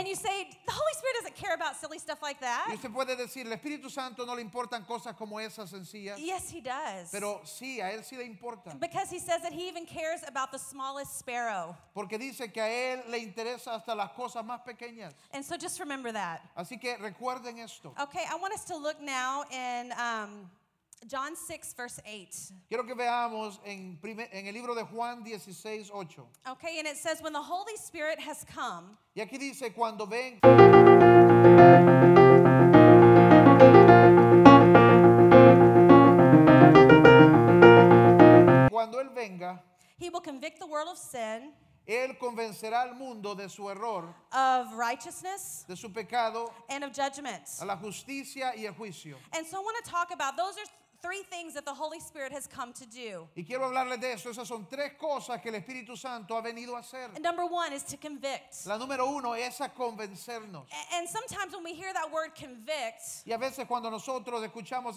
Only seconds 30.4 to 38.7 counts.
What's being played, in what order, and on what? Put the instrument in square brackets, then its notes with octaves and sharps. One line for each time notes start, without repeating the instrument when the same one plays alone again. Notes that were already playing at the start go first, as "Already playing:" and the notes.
[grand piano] A#2 C4
F3 G4
A#2 G4
F3 G4
A#2 F4
F3
A#2
F3
C3 F4
F3
C3
F3
C3 G4
F3
C3
F3
A#2 D#4
F3
A#2
F3
A#2 D#4
F3 C#4
A#2 C4
F3 G4
A#2 F4
F3
A#2
F3
A#2 C#4
F3
A#2 A#3
F3
A#2
F3
A#2 C4
F3
A#2
F3
A#2 C#4
F3
C3
D#3
C3 D#4
D#3 F4
C3 G4
D#3 A#4
C3 A#4
D#3
A#2
F3
A#2 A#4
F3
A#2
F3
A#2 D#4
F3
C3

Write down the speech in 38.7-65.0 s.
cuando Él venga, He will convict the world of sin, Él convencerá al mundo de su error, of righteousness, de su pecado, and of judgment. a la justicia y el juicio. And so I want to talk about those are three things that the Holy Spirit has come to do. Y quiero hablarles de eso. Esas son tres cosas que el Espíritu Santo ha venido a hacer. And number one is to convict. La número uno es a convencernos. A- And sometimes when we hear that word convict, Y a veces cuando nosotros escuchamos